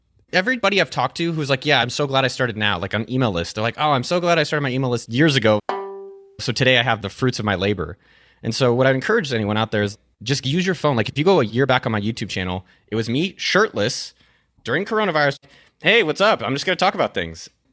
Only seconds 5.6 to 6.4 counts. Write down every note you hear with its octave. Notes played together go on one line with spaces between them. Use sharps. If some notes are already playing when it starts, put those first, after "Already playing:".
G3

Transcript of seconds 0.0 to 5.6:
Everybody I've talked to who's like, yeah, I'm so glad I started now, like on email list. They're like, oh, I'm so glad I started my email list years ago.